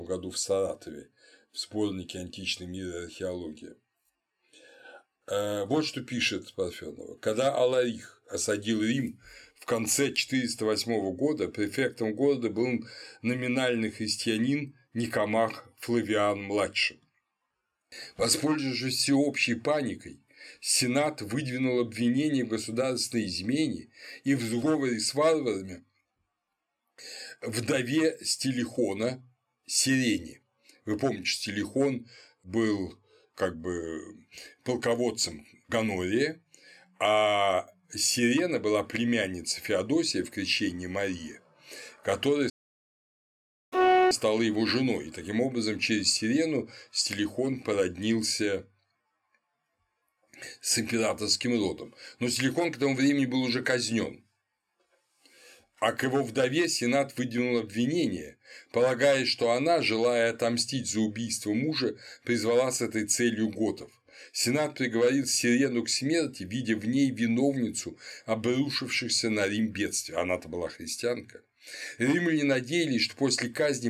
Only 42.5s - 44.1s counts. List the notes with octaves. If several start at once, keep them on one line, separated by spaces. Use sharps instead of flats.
F#4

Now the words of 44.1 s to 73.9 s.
стала его женой. И таким образом через Сирену Стилихон породнился с императорским родом, но Силикон к тому времени был уже казнен. А к его вдове Сенат выдвинул обвинение, полагая, что она, желая отомстить за убийство мужа, призвала с этой целью готов. Сенат приговорил Сирену к смерти, видя в ней виновницу обрушившихся на Рим бедствий. Она-то была христианка. Римляне надеялись, что после казни